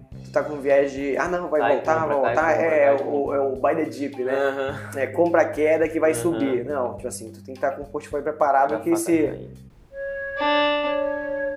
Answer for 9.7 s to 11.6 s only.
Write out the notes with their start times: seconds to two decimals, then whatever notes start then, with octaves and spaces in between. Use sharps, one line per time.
9.92 C#5
10.37 D4
10.83 C#5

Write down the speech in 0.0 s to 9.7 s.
tu tá com um viés de, ah não, vai Cai, voltar, compra, vai voltar, compra, é, cai, o, é o buy the dip, né? Aham. É, compra a queda que vai Aham. subir. Não, tipo assim, tu tem que estar com o portfólio preparado Pra que faca se...